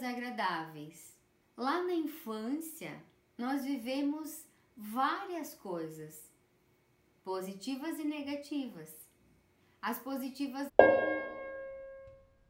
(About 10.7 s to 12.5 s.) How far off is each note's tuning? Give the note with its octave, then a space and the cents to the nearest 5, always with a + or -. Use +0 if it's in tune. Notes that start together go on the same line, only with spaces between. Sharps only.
C#5 -45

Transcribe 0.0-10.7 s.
agradáveis? Lá na infância, nós vivemos várias coisas, positivas e negativas. As positivas